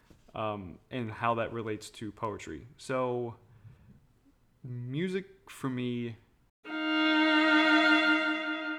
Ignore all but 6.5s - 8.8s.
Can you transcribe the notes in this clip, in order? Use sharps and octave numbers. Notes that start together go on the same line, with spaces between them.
D#4 F5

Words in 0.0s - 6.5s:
um, and how that relates to poetry. So, music for me.